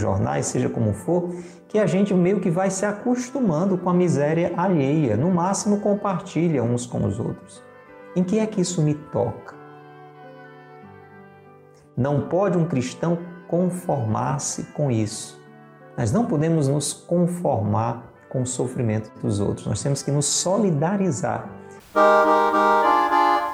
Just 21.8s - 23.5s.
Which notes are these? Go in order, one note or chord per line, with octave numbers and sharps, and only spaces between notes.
G#3 D#4 G4 A#4
G#3 D#4 G4 A#4
G#3 D#4 G4 A#4
D4 F4 G#4 D5
D4 F4 G#4 D5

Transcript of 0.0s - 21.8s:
jornais, seja como for, que a gente meio que vai se acostumando com a miséria alheia, no máximo compartilha uns com os outros. Em que é que isso me toca? Não pode um cristão conformar-se com isso. Nós não podemos nos conformar com o sofrimento dos outros. Nós temos que nos solidarizar.